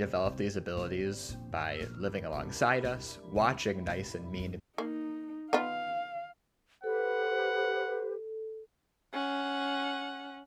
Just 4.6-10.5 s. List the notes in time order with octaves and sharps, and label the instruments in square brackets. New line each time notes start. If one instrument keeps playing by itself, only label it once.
[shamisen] A#3 [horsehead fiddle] D#4
[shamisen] B3 D#4 F4 [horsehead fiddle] F5
[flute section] G4 B4 C5 [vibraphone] A4 [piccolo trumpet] F#5
[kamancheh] C#4 F#5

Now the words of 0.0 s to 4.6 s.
develop these abilities by living alongside us, watching nice and mean